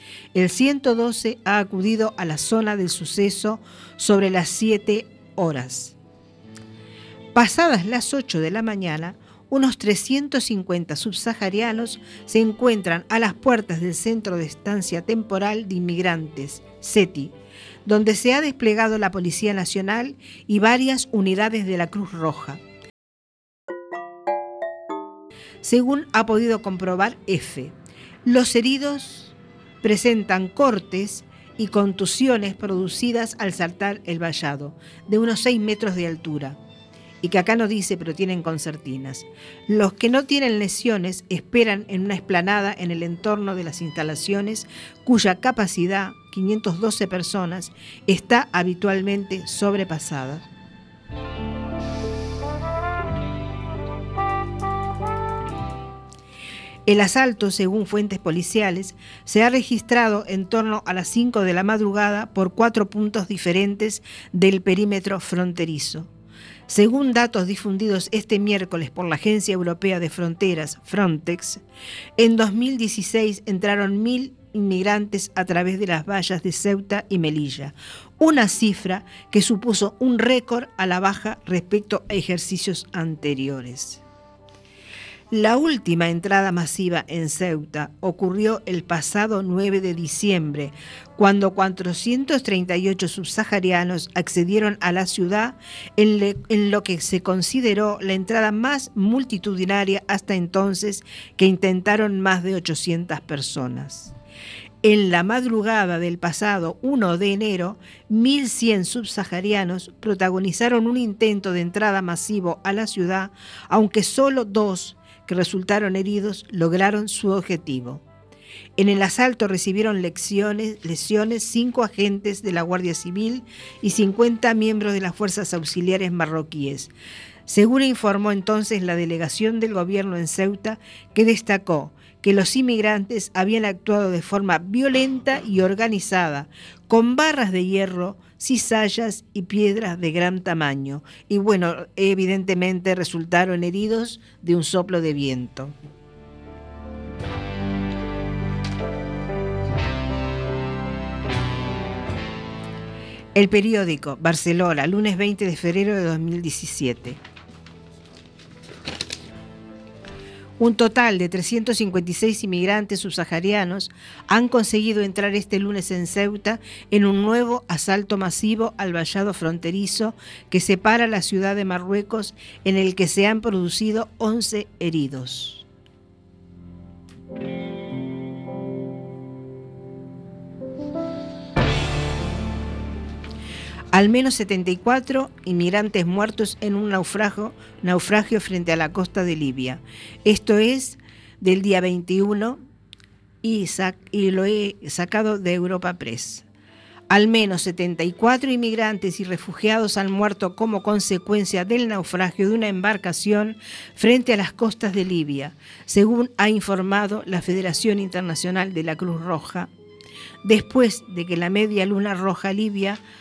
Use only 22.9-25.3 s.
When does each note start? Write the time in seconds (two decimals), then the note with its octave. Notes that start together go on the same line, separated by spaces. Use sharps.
23.68 F4 C5
23.92 F4 F5 B5 D6
24.27 F4 D5 F#5 G#5
24.62 E5
24.89 D#4 G4 D#6